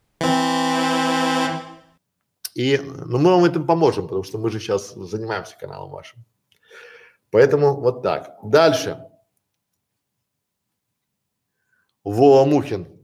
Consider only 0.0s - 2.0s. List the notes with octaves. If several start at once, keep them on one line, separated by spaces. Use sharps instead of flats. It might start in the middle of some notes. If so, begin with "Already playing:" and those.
E3 C4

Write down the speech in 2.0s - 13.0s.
и, ну, мы вам этим поможем, потому что мы же сейчас занимаемся каналом вашим. Поэтому вот так. Дальше. Вова Мухин,